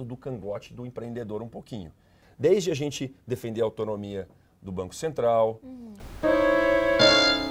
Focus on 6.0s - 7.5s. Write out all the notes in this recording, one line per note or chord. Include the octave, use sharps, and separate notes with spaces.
D#4 E4 C5 C#5
C#4 D#4 A4 F5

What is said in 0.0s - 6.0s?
do cangote do empreendedor um pouquinho. Desde a gente defender a autonomia do Banco Central, uhum.